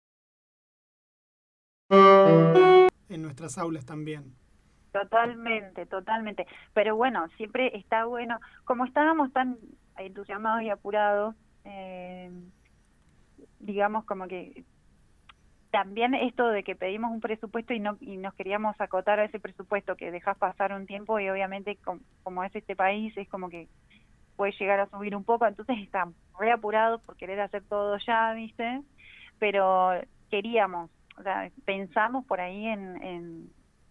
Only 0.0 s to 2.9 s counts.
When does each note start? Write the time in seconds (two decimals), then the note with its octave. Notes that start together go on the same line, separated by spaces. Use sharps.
1.92 G3
2.25 E3
2.55 F#4